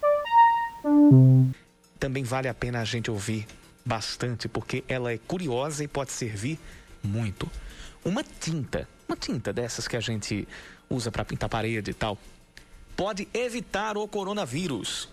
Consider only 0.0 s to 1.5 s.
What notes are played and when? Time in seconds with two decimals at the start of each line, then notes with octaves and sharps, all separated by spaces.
0.03 D5
0.25 A#5
0.84 D4
1.11 C3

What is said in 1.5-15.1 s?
também vale a pena a gente ouvir bastante, porque ela é curiosa e pode servir muito. Uma tinta, uma tinta dessas que a gente usa para pintar parede e tal, pode evitar o coronavírus.